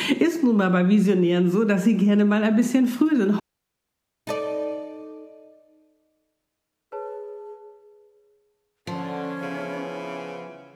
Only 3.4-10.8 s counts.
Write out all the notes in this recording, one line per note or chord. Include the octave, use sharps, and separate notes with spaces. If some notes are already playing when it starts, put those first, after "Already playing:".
D#4 A4 D5
G#4 B4 C#5 A5
D3 F3 C#4
C#3 E3 B3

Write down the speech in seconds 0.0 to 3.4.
ist nun mal bei Visionären so, dass sie gerne mal ein bisschen früh sind.